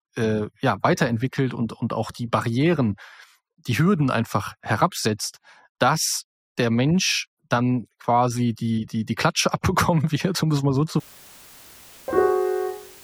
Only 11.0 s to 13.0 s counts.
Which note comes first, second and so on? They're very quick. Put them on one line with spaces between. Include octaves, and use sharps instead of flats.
C5 F#4 G#4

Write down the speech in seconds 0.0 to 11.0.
äh, ja, weiterentwickelt und, und auch die Barrieren, die Hürden einfach herabsetzt, dass der Mensch dann quasi die, die, die Klatsche abbekommen wird, um es mal so zu